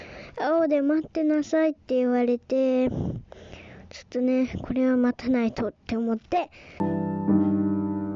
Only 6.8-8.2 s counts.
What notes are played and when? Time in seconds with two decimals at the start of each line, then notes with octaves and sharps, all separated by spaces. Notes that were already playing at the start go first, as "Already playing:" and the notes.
Already playing: G2 E3 G3 A5
7.28 G2 D#3 G3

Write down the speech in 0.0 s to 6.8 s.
青で待ってなさいって言われて、ちょっとね、これは待たないとって思って、